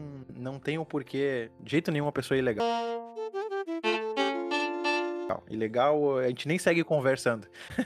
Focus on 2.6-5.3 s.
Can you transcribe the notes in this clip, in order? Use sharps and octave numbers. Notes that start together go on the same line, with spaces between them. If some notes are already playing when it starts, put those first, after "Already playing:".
Already playing: A#3 A#4
A4
G4
A4
G4
E4
A3 F4
A4
C#4 G4
F4
D4
D4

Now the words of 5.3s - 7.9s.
ilegal. Ilegal a gente nem segue conversando.